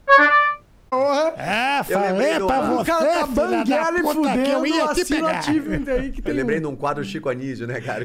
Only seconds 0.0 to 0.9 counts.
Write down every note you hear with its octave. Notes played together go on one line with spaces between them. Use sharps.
C#5
D4
D5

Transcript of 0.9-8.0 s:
É, Eu lembrei falei pra O O cara você, tá banguela e fudendo, eu ia te assina o pegar. achievement aí que tem Eu lembrei um. de um quadro Chico Anísio, né, cara?